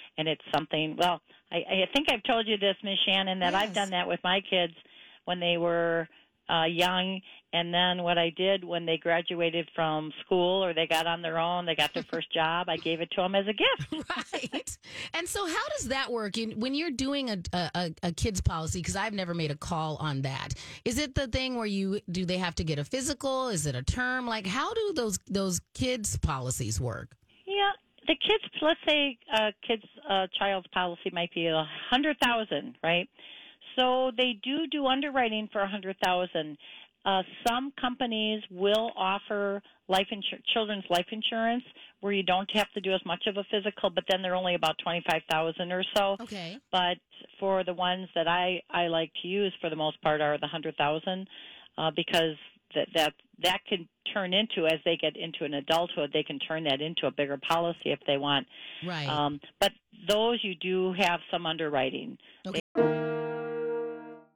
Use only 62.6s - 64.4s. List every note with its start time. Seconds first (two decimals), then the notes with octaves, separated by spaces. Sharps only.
62.75 D#3 A#3 E4